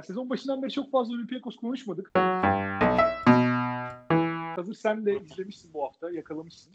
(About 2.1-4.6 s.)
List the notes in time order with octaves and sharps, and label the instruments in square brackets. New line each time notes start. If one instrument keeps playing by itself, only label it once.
[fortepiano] F#3
G2
B1
E5
B2
E3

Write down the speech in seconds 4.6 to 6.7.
Hazır sen de izlemişsin bu hafta, yakalamışsın.